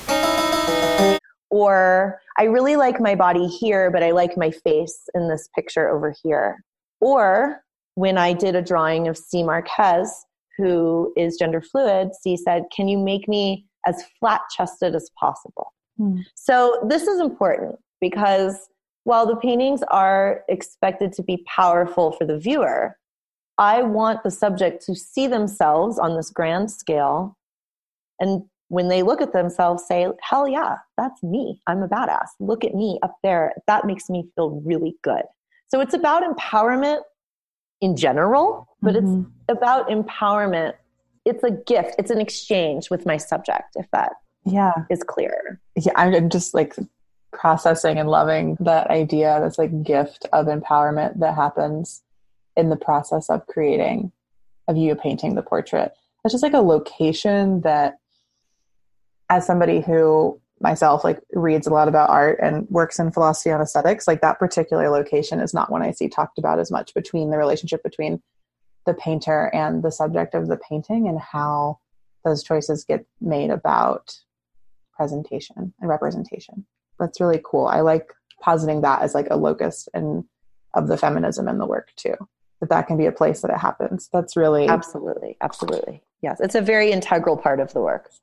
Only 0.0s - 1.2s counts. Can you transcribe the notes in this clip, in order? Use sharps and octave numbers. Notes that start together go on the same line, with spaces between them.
C#4 D#4
E4
E4
E4
E3
E3
G3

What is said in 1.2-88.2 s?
Or I really like my body here, but I like my face in this picture over here. Or when I did a drawing of C. Marquez, who is gender fluid, C said, Can you make me as flat chested as possible? Hmm. So this is important because while the paintings are expected to be powerful for the viewer, I want the subject to see themselves on this grand scale and when they look at themselves say hell yeah that's me i'm a badass look at me up there that makes me feel really good so it's about empowerment in general but mm-hmm. it's about empowerment it's a gift it's an exchange with my subject if that yeah. is clear. Yeah i'm just like processing and loving that idea that's like gift of empowerment that happens in the process of creating of you painting the portrait. It's just like a location that as somebody who myself like reads a lot about art and works in philosophy and aesthetics like that particular location is not one i see talked about as much between the relationship between the painter and the subject of the painting and how those choices get made about presentation and representation that's really cool i like positing that as like a locus and of the feminism in the work too that that can be a place that it happens. That's really absolutely, absolutely. Yes, it's a very integral part of the work.